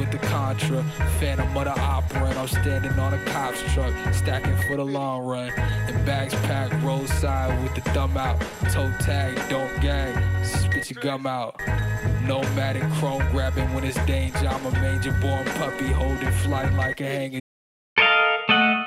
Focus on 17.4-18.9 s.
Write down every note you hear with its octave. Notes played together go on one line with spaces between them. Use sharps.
A4 A#4 C5 D#5 F5
A3 A4 D#5 F#5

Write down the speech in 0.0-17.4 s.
with the Contra. Phantom of the opera. And I'm standing on a cop's truck. Stacking for the long run. And bags packed roadside with the thumb out. Toe tag, don't gag. Spit your gum out. Nomadic chrome grabbing when it's danger. I'm a major born puppy holding flight like a hanger